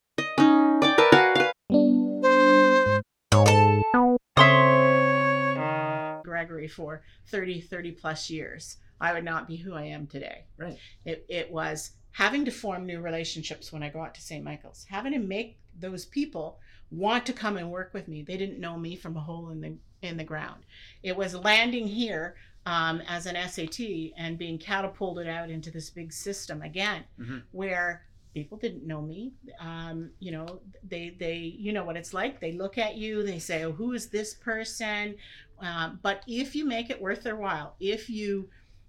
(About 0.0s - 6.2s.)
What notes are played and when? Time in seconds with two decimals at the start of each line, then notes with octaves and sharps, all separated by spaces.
0.18 D#5
0.38 C#4 D#4
0.82 D5 G5 D6
0.98 A#4 B4 E5 A5
1.12 F#4 F5 F#5 G#5
1.35 B4 F5
1.70 G3 B3 D4
2.23 C5
2.86 G#2
3.32 G#2 C#5
3.46 A4 A5
3.94 B3
4.37 C#3 C4 A4 C5 C#5 E5 C6 D#6
5.59 D#3